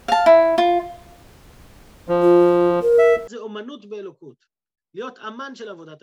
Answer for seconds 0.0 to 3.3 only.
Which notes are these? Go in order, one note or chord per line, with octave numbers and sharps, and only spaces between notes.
F5 A5
E4
F4
F3
F4
A#4
E5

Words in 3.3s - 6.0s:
זה אומנות באלוקות. להיות אמן של עבודת